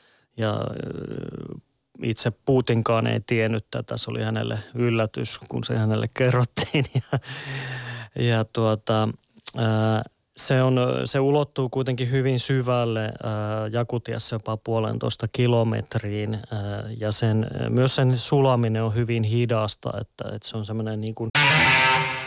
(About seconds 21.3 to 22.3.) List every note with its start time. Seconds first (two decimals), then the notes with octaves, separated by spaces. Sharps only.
21.36 D3
21.43 C#3
21.51 D#3
21.58 E2
21.65 C3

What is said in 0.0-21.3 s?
Ja itse Putinkaan ei tiennyt tätä. Se oli hänelle yllätys, kun se hänelle kerrottiin. Ja, ja tuota, se, on, se ulottuu kuitenkin hyvin syvälle Jakutiassa jopa puolentoista kilometriin ja sen, myös sen sulaminen on hyvin hidasta, että, että se on semmoinen niin kuin